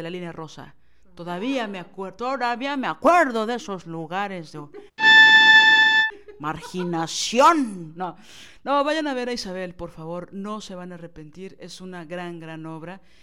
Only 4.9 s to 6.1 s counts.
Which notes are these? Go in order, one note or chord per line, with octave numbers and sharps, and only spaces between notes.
A5 A6